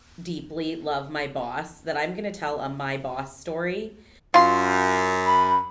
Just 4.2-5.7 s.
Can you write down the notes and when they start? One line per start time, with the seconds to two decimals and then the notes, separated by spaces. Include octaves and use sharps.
4.34 F#2 F4 C6
5.26 B5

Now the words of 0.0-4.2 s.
deeply love my boss that I'm going to tell a my boss story.